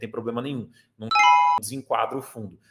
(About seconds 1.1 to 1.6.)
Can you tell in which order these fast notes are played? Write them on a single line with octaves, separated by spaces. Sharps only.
E6 G#5 C7 B5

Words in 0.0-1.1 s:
tem problema nenhum. Não